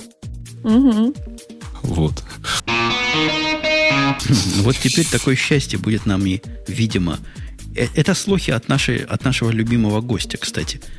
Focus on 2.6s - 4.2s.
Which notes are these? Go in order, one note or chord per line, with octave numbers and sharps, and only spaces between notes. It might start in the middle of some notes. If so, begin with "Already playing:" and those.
A#2
B3
D#3
D#4
D#4
C#3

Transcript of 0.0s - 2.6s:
Угу. Вот.